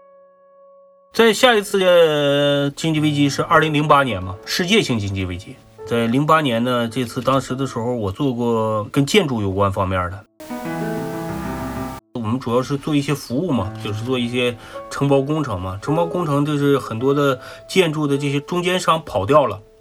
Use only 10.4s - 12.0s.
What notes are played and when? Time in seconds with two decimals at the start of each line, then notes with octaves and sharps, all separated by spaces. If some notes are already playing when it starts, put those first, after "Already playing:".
Already playing: D#4
10.50 B3
10.65 E3
10.81 A3
10.97 C3
11.13 E3
11.29 C2
11.45 C3
11.61 C3
11.76 C3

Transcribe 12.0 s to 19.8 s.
我们主要是做一些服务嘛，就是做一些承包工程嘛。承包工程就是很多的建筑的这些中间商跑掉了，